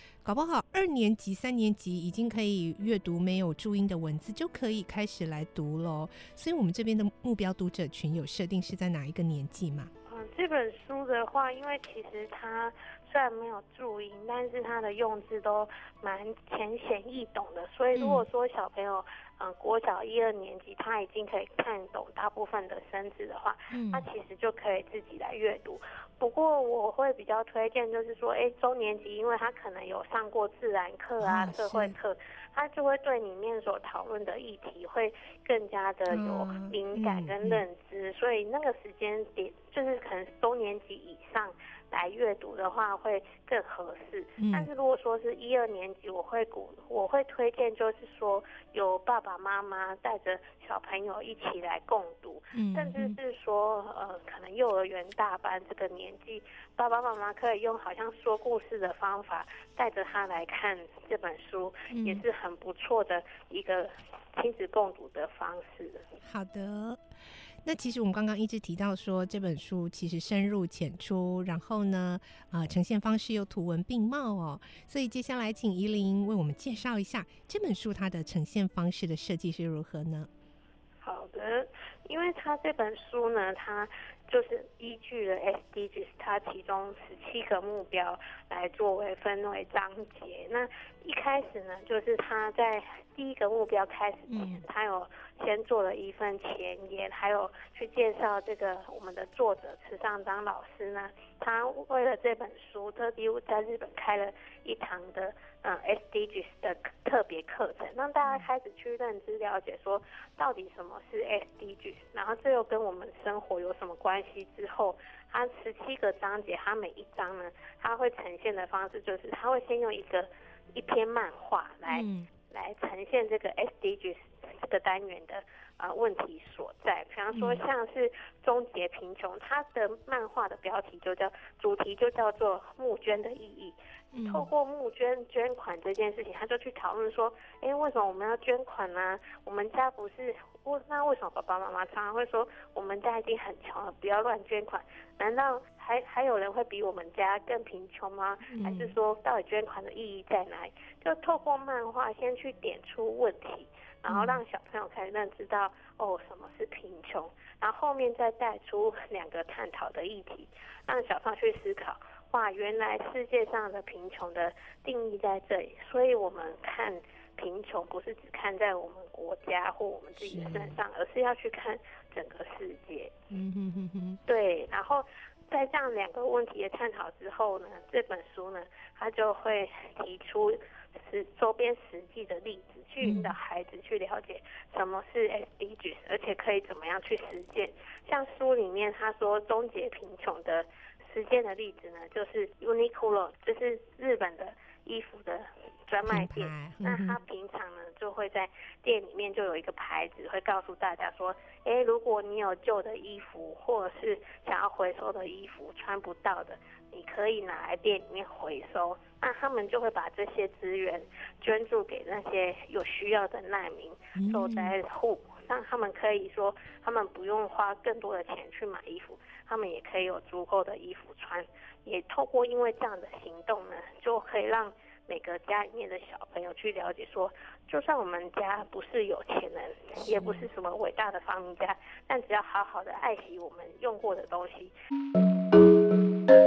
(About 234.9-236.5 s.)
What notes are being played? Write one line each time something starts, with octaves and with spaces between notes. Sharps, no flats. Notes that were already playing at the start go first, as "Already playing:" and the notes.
Already playing: C#4
F#3
F#3 E4 G#4
F#3
C#4 C5 D#5